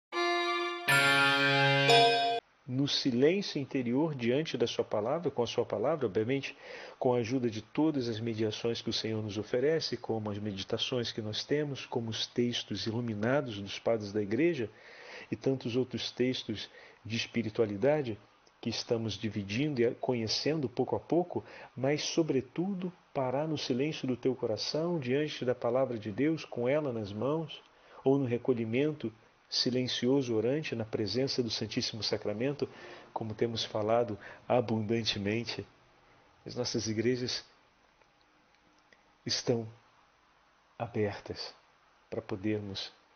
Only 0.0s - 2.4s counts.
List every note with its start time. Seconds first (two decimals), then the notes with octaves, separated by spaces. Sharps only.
0.14 F4 D6
0.89 C#3 F6 G6 A6
1.88 A#4 F5